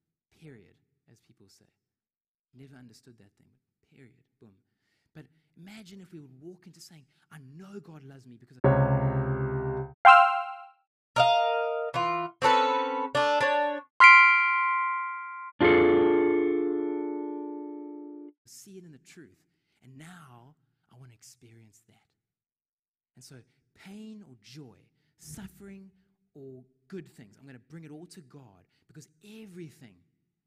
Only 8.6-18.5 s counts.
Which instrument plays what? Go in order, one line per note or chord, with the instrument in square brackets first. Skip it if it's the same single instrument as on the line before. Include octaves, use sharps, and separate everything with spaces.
[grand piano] C#2 C3 C#5
[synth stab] F5 G5 C6 E6 F6
[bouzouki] A#4 D#5 F5
E3 F4
C4 C#4 A4 B4
A3 D4
D4 C#5
[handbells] C6 F6 B6 C7 D7
[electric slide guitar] D4 F4 F#4 G#4 A4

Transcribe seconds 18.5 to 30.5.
see it in the truth. And now I want to experience that. And so, pain or joy, suffering or good things, I'm going to bring it all to God because everything